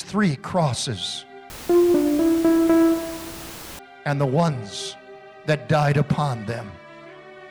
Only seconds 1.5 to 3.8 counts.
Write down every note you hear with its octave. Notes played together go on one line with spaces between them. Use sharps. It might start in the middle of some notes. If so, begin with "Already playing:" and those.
F4
D4
E4
E4
E4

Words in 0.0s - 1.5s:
three crosses